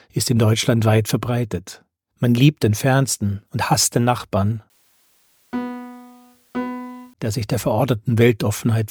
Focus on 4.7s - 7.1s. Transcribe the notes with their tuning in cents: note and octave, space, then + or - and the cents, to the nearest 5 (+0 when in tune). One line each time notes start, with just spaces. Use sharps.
B3 -5
B3 +15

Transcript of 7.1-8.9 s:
der sich der verordneten Weltoffenheit